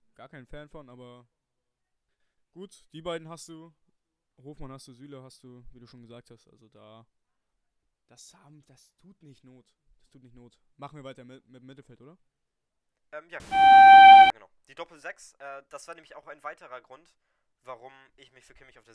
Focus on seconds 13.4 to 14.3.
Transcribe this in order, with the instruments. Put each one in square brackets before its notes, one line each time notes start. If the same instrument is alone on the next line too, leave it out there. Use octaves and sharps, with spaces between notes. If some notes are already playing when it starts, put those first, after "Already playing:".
[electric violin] G5